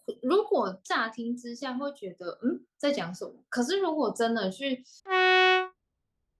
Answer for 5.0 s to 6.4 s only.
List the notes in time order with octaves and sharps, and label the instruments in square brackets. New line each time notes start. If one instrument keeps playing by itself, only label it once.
[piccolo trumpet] F#4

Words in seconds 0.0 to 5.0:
如果乍听之下会觉得嗯在讲什么，可是如果真的去